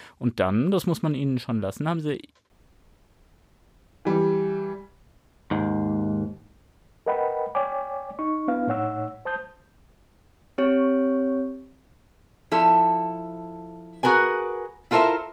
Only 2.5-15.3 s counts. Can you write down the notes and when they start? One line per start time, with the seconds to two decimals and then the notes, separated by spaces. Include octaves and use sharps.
4.05 E3 G3
5.51 D#2 G#2
7.06 A#4 B4 D#5 F#5 G5 B5
7.55 C#5 D5 G5 G#5 D6
8.19 D#4 C#6
8.48 B3 D4 E4 B4 F5
8.67 A2 D#4 C#5 F#5 E6
9.25 C5 A5 D#6 G6
10.58 C4 G4 C#5
12.51 F3 E4 A4
14.03 F#4 G#4 A#4 B4 G#5
14.91 E4 F4 A4 A#4 C5 E5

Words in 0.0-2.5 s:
Und dann, das muss man ihnen schon lassen, haben sie